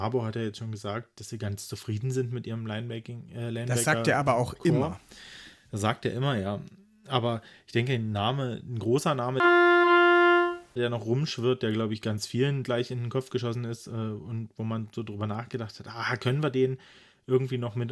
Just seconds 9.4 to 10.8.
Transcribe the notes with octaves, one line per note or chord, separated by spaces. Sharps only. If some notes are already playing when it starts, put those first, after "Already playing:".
Already playing: F4
F4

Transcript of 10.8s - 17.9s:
der noch rumschwirrt, der, glaube ich, ganz vielen gleich in den Kopf geschossen ist äh, und wo man so drüber nachgedacht hat, ah, können wir den irgendwie noch mit